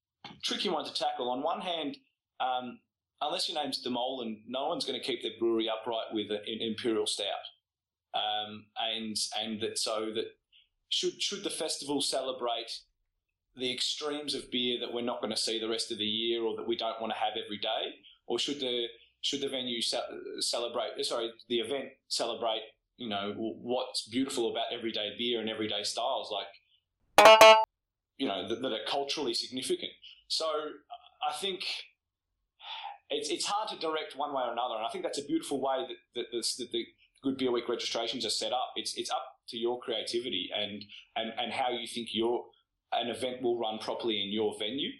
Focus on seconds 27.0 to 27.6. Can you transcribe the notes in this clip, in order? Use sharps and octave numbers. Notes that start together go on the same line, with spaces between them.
G#3
A3
A3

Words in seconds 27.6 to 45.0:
you know that, that are culturally significant. So I think it's it's hard to direct one way or another, and I think that's a beautiful way that, that, that, that the Good Beer Week registrations are set up. It's it's up to your creativity and and and how you think your an event will run properly in your venue,